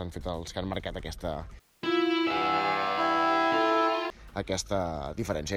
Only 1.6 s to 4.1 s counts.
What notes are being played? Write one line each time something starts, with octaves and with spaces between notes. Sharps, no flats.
E4 F4
G2 E5 F#5 G#5
E4 G5
F4 A4